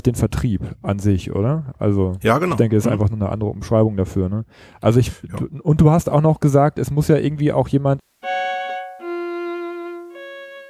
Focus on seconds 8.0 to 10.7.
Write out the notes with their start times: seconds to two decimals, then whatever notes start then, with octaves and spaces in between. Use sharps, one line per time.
8.24 C#5 F#5
9.02 F4
10.12 C#5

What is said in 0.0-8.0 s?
den Vertrieb an sich, oder? Also ja, genau. ich denke, es ist mhm. einfach nur eine andere Umschreibung dafür. Ne? Also ich ja. und du hast auch noch gesagt, es muss ja irgendwie auch jemand